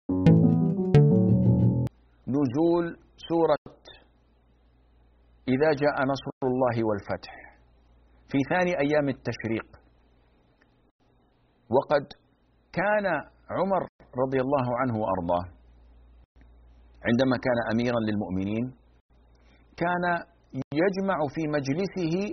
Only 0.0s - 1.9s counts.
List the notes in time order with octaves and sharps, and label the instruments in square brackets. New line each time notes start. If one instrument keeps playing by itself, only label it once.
[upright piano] F#2
[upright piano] A2 [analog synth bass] E3
[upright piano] B3
G3
F#3
[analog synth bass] D3 [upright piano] A3
[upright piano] A2 [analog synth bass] F#3
[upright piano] E1
E1
E1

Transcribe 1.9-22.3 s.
نزول سورة إذا جاء نصر الله والفتح. في ثاني أيام التشريق وقد كان عمر رضي الله عنه وأرضاه. عندما كان أميرا للمؤمنين كان يجمع في مجلسه